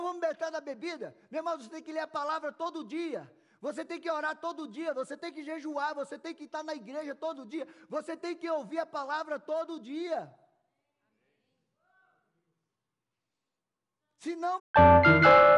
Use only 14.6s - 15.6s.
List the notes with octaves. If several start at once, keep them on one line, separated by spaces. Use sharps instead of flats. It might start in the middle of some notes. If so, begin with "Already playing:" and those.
F2 D5 A5 G6
D#3 E4 F6 C7
C5 D5 G#5 E6 F#6 C7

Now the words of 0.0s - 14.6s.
eu vou me libertar da bebida? Meu irmão, você tem que ler a palavra todo dia. Você tem que orar todo dia, você tem que jejuar, você tem que estar na igreja todo dia, você tem que ouvir a palavra todo dia. Senão